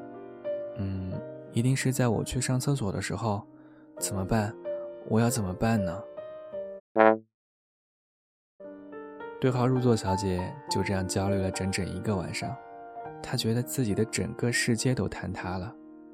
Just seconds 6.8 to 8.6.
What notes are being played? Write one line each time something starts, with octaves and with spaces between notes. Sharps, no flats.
A2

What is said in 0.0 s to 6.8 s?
嗯，一定是在我去上厕所的时候。怎么办？我要怎么办呢？